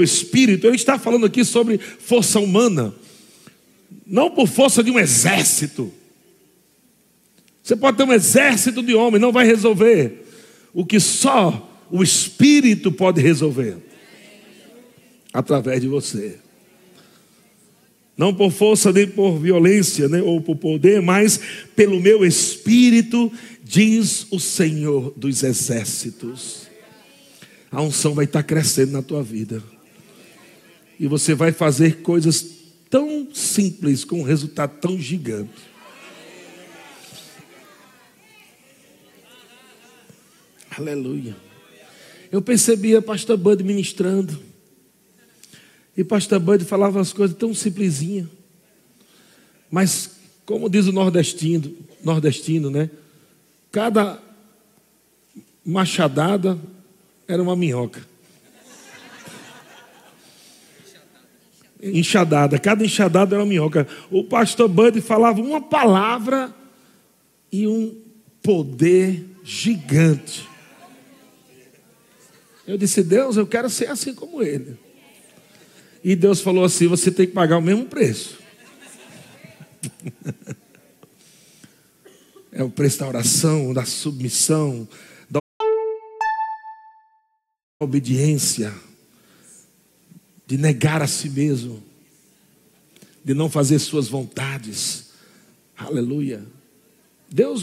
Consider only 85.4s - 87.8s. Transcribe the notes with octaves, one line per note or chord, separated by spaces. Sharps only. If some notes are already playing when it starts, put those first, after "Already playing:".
A4
A5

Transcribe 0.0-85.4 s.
espírito. Ele está falando aqui sobre força humana, não por força de um exército. Você pode ter um exército de homens, não vai resolver o que só o espírito pode resolver através de você. Não por força nem por violência, nem, ou por poder, mas pelo meu espírito, diz o Senhor dos exércitos. A unção vai estar crescendo na tua vida. E você vai fazer coisas tão simples com um resultado tão gigante. Aleluia. Eu percebia pastor Bud ministrando. E pastor Bud falava as coisas tão simplesinha. Mas como diz o nordestino, nordestino, né? Cada machadada era uma minhoca. Enxadada, cada enxadada era uma minhoca. O pastor Bud falava uma palavra e um poder gigante. Eu disse, Deus, eu quero ser assim como ele. E Deus falou assim: você tem que pagar o mesmo preço. é o preço da oração, da submissão, da